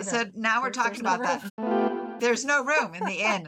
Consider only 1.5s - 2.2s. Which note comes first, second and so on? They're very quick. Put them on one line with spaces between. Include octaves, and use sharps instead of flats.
A3 B3 F4 G4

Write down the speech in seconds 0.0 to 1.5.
So now we're There- talking there's no about that.